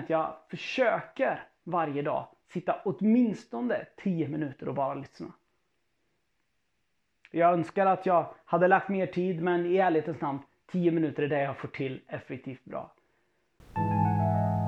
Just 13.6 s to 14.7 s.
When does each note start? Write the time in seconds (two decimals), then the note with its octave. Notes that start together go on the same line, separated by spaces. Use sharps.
13.76 G#2 E3 G#3 A5
13.91 G#5
14.05 F#5
14.20 E5
14.34 D#5